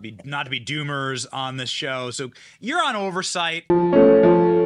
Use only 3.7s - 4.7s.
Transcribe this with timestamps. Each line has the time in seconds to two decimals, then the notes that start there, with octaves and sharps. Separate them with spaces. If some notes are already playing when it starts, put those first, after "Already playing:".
Already playing: F3
3.93 A3 C#4
4.23 F3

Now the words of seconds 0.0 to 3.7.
be not to be doomers on this show. So you're on oversight.